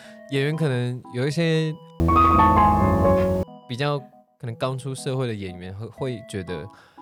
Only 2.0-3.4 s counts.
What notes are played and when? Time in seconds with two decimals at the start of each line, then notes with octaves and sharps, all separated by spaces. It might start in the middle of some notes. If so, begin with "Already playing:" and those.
Already playing: E2
2.08 E3 C#6
2.16 D#6
2.24 C#6
2.31 D#6
2.33 G#1
2.38 A5 C#6
2.56 G#1 G#5 C6
2.80 F#2
3.04 F#3 C#5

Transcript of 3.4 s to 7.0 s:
比较可能刚出社会的演员会会觉得